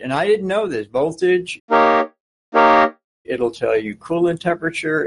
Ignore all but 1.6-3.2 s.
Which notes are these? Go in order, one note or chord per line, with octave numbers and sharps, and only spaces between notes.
A#3 D#4 G4 A#4 C#5
A#3 D#4 G4 A#4 C#5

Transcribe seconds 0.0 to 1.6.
And I didn't know this voltage.